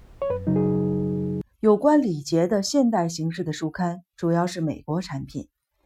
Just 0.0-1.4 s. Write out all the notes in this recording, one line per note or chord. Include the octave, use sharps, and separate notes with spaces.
C#5
F#2 B4
C#3 F#3 D#4
G#4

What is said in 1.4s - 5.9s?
有关礼节的现代形式的书刊主要是美国产品。